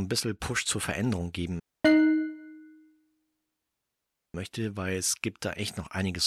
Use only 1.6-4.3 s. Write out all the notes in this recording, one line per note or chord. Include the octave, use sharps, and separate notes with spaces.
D#4 F#6 C7